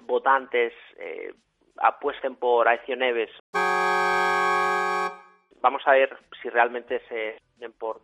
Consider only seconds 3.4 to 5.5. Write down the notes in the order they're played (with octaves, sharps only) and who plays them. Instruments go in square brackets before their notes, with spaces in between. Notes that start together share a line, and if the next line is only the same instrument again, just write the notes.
[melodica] F#3 G#4 G5 C#6